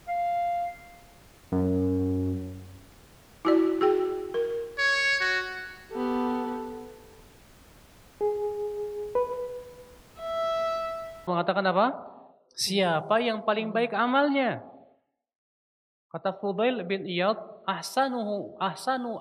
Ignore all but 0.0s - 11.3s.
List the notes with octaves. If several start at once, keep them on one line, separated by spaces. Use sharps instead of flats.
F5
F#2
E4 F#4 D5
F#4 G#4 G5
A#4
C#5
F#4
B3 G4 A4
G#4
B4
E5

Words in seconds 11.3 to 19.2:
mengatakan apa? Siapa yang paling baik amalnya? Kata Fudail bin Iyad, ahsanuhu ahsanu